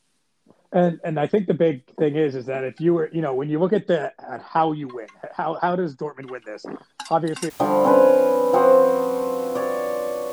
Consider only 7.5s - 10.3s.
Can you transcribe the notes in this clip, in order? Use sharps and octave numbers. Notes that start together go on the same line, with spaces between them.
D3 F3 G3
C4 C#4 B4
F3 C4 F#4
C#5 D5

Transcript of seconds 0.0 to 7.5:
And and i think the big thing is is that if you were you know when you look at the at how you win how how does dortmund win this? Obviously